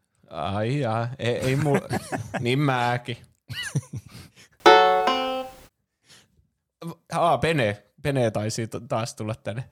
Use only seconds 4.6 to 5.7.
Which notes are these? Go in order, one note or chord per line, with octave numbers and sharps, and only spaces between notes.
F#3 F#4 A4
C4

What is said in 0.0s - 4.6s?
Ai jaa, ei, ei mu... niin mäkin.